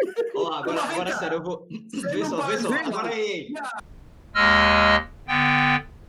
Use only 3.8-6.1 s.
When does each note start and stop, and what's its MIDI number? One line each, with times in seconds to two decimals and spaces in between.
4.35 4.96 39
4.35 4.96 56
4.35 4.96 75
4.35 4.96 88
4.35 4.96 89
5.28 5.76 50
5.28 5.76 59
5.28 5.76 79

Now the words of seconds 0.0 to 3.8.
Ó, agora, agora sério, eu vou. Vê só, vê só, agora aí.